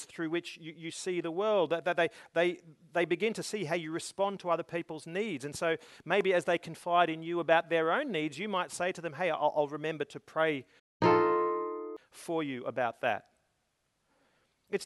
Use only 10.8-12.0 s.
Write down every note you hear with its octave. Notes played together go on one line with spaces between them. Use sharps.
D#4 F4 A4